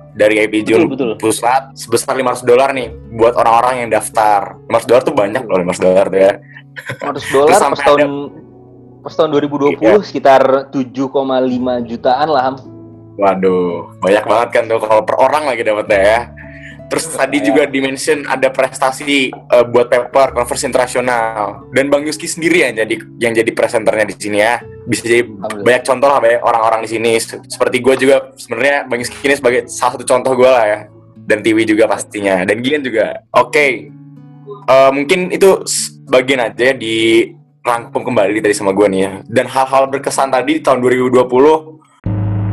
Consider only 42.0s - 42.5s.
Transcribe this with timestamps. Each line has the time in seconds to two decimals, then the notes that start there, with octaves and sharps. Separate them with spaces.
42.06 G#1 G#2 F#3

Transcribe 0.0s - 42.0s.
dari betul, betul. Pusat sebesar 500 dolar nih buat orang-orang yang daftar 500 dolar tuh banyak loh 500 dolar tuh ya 500 dolar pas tahun pas tahun 2020 iya. sekitar 7,5 jutaan lah Ham. Waduh, banyak banget kan tuh kalau per orang lagi dapetnya ya. Terus ya. tadi juga dimention ada prestasi uh, buat paper konversi internasional dan Bang Yuski sendiri yang jadi yang jadi presenternya di sini ya. Bisa jadi banyak contoh lah banyak orang-orang di sini. Seperti gue juga sebenarnya Bang ini sebagai salah satu contoh gue lah ya. Dan Tiwi juga pastinya dan Gian juga. Oke, okay. uh, eh, mungkin itu bagian aja di rangkum kembali tadi sama gue nih ya. Dan hal-hal berkesan tadi di tahun 2020